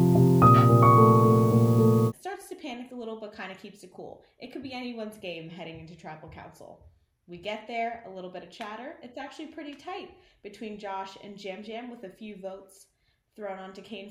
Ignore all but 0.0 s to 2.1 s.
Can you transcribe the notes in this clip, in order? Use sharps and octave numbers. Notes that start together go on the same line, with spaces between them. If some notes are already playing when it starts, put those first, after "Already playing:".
Already playing: C3 F3
C3
A#2 D#6
A#2
C#6
A3
A3
A#2
A3